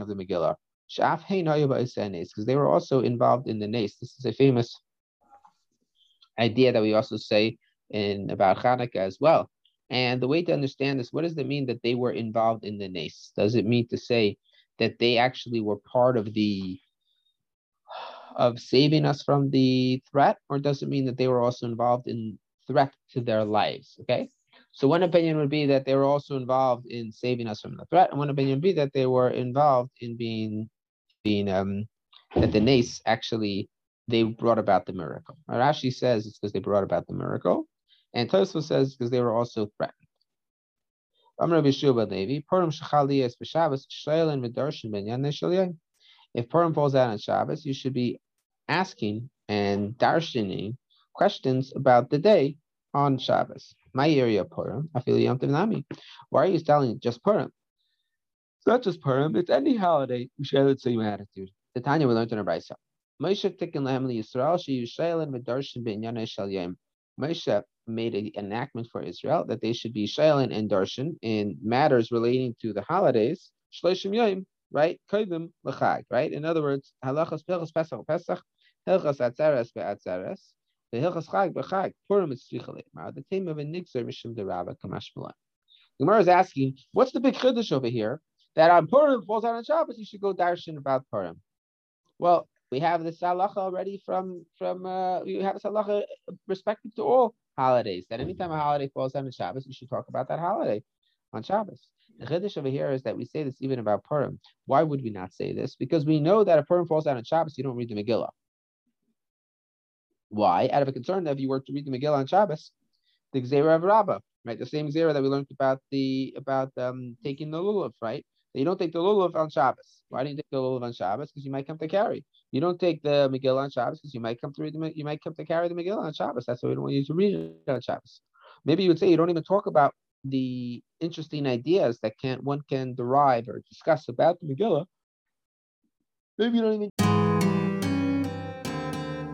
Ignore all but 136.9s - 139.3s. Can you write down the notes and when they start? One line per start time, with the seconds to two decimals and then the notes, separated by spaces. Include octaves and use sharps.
136.99 G#2 E3 G#3
137.41 G3
137.82 G2 E3 C#4
138.24 C4
138.65 D#2 D3 C4
138.93 C4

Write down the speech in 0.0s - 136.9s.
of the Megillah. Because they were also involved in the nace. This is a famous idea that we also say in about Hanukkah as well. And the way to understand this, what does it mean that they were involved in the nace? Does it mean to say that they actually were part of the of saving us from the threat, or does it mean that they were also involved in threat to their lives? Okay. So one opinion would be that they were also involved in saving us from the threat, and one opinion would be that they were involved in being being um that the nace actually they brought about the miracle. Rashi says it's because they brought about the miracle. And Tosfos says because they were also threatened. If Purim falls out on Shabbos, you should be asking and darshaning questions about the day on Shabbos. My area Purim, I feel Yom Nami. Why are you telling just Purim? It's not just Purim, it's any holiday. We share the same attitude. The Tanya we learned in a Brisa. Moshe tikkun lehem Yisrael she yushaylin v'darshin b'inyanei shel yom. Moshe made an enactment for Israel that they should be shaylin and darshan in matters relating to the holidays, shloshim yom, right? Right? In other words, halachas pilchas pesach pesach, hilchas atzeres be'atzeres, the hilchas chag b'chag, purim is tzricha The theme of a nigzer mishum de rabba kamash The Gemara is asking, what's the big chiddush over here? That on Purim falls out on Shabbos, you should go darshan about Purim. Well, we have this halacha already from from uh, we have this halacha respective to all holidays. That anytime a holiday falls out on Shabbos, you should talk about that holiday on Shabbos. The chiddush over here is that we say this even about Purim. Why would we not say this? Because we know that if Purim falls out on Shabbos, you don't read the Megillah. Why? Out of a concern that if you were to read the Megillah on Shabbos, the Gzera of Rabbah, right? The same Gzera that we learned about the about um, taking the lulav, right? You don't take the lulav on Shabbos. Why do you take the lulav on Shabbos? Because you might come to carry. You don't take the Megillah on Shabbos because you might come to read the, you might come to carry the Megillah on Shabbos. That's why we don't want you to read it on Shabbos. Maybe you would say you don't even talk about the interesting ideas that can one can derive or discuss about the Megillah, maybe you don't even